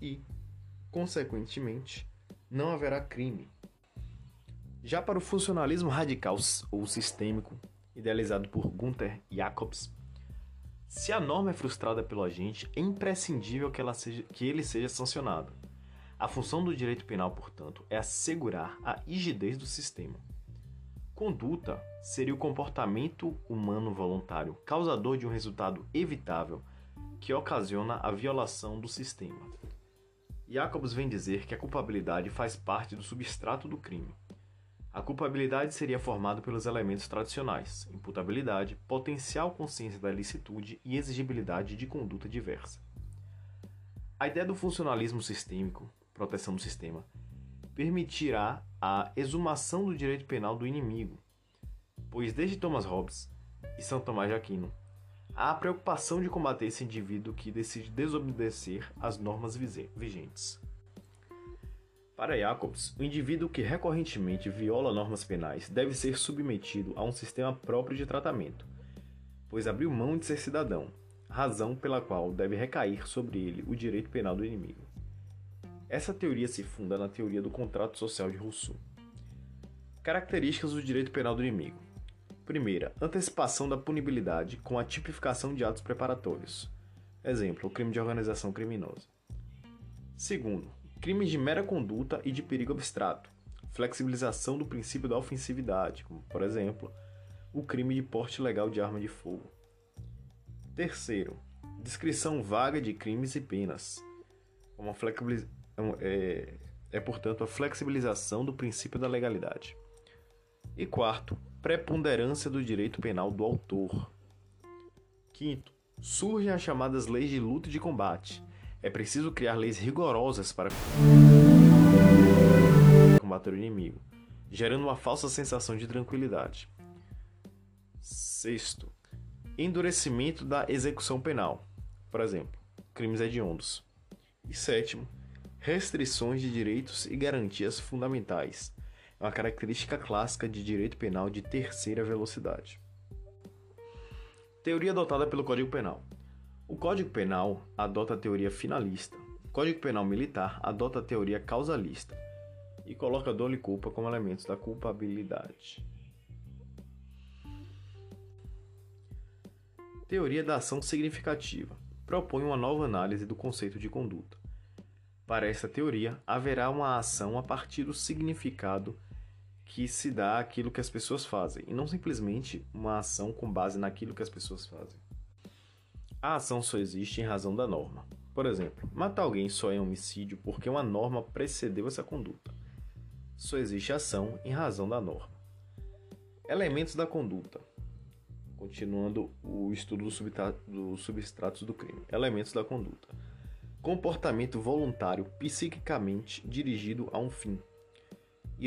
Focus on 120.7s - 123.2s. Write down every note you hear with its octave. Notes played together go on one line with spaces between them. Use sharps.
D3 A3 D4
A2 E3 B3 D4
F#2 E3 G3 D4 B4
F#2 E3 G3 C4
D3 G3 D4 A4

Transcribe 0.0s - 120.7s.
e, consequentemente, não haverá crime. Já para o funcionalismo radical ou sistêmico, idealizado por Gunther Jacobs, se a norma é frustrada pelo agente, é imprescindível que, seja, que ele seja sancionado. A função do direito penal, portanto, é assegurar a rigidez do sistema. Conduta seria o comportamento humano voluntário causador de um resultado evitável que ocasiona a violação do sistema. Jacobs vem dizer que a culpabilidade faz parte do substrato do crime. A culpabilidade seria formada pelos elementos tradicionais: imputabilidade, potencial consciência da ilicitude e exigibilidade de conduta diversa. A ideia do funcionalismo sistêmico, proteção do sistema, permitirá a exumação do direito penal do inimigo, pois desde Thomas Hobbes e São Tomás de Aquino, há a preocupação de combater esse indivíduo que decide desobedecer às normas vigentes. Para Jacobs, o indivíduo que recorrentemente viola normas penais deve ser submetido a um sistema próprio de tratamento, pois abriu mão de ser cidadão, razão pela qual deve recair sobre ele o direito penal do inimigo. Essa teoria se funda na teoria do contrato social de Rousseau. Características do direito penal do inimigo. Primeira, antecipação da punibilidade com a tipificação de atos preparatórios. Exemplo, o crime de organização criminosa. Segundo, crimes de mera conduta e de perigo abstrato. Flexibilização do princípio da ofensividade, como, por exemplo, o crime de porte legal de arma de fogo. Terceiro, descrição vaga de crimes e penas, como a é, é, portanto, a flexibilização do princípio da legalidade. E quarto, preponderância do direito penal do autor. Quinto, surgem as chamadas leis de luta e de combate. É preciso criar leis rigorosas para